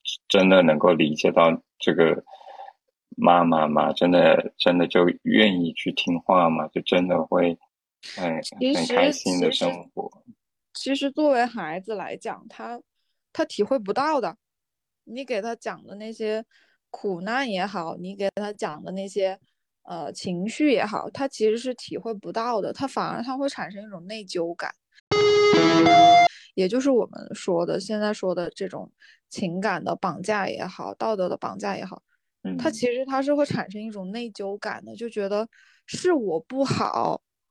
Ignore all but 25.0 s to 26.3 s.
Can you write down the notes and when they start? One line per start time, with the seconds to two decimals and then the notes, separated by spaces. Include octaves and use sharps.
25.12 G#4
25.54 E4 B4
25.86 F5